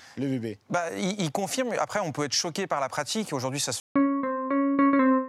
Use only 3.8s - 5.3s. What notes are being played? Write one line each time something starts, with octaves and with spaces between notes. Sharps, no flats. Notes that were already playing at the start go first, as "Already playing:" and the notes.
C#4
C4
C#4
C#4
C#4
C4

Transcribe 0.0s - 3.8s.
le bébé. Bah, il, il confirme, après on peut être choqué par la pratique, aujourd'hui ça se